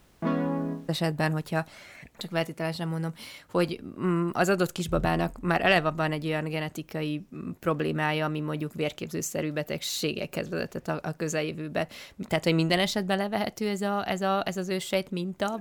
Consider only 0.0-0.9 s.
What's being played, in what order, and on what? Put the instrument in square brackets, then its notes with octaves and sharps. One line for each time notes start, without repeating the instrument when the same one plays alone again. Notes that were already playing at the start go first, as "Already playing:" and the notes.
[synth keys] E3 G#3 B3 C#4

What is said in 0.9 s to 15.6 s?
esetben, hogyha, csak feltételesen mondom, hogy mm, az adott kisbabának már eleve van egy olyan genetikai problémája, ami mondjuk vérképzőszerű betegségekhez vezetett a, a közeljövőben. Tehát, hogy minden esetben levehető ez, a, ez, a, ez az őssejt minta?